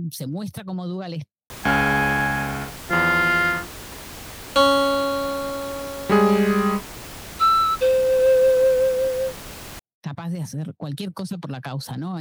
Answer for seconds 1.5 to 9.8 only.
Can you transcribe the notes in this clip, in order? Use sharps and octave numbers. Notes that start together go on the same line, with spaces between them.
C#2 C#3 G#5 F6
E2 F3 F4
C#4
G3 G#3 G#4
E6
C5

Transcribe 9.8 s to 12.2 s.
capaz de hacer cualquier cosa por la causa, ¿no?